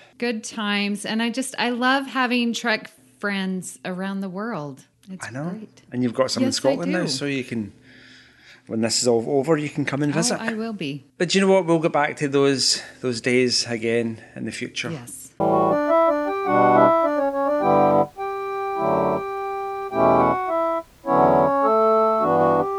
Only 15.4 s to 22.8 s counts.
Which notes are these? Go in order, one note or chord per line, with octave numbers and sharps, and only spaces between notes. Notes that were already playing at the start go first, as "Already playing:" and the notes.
Already playing: A2 E3 G3
F#4
D4 D5
E4 E5
D4 D5
G4 G5
B2 G3 D4 F#4 F#5
E4 E5
D4 D5
C#4 C#5
C#4 C#5
D4 D5
G2 D3 G3 B3 E4 G4 G5
G4 G5
F#2 D3 F#3 A3 E4
E2 B2 A3 C#4 E4 G4 G5
F#4 F#5
E4 E5
E2 D3 F#3 B3 C#4 E4 C#5
A3 A4
G2 E3 B3 D4 F#4
F#4
G4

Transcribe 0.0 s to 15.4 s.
Good times. And I just, I love having Trek friends around the world. It's I know. great. And you've got some in Yes, I Scotland now, so you can, when this is all over, you can come and Oh, visit. I will be. But do you know what? We'll go back to those those days again in the future. Yes.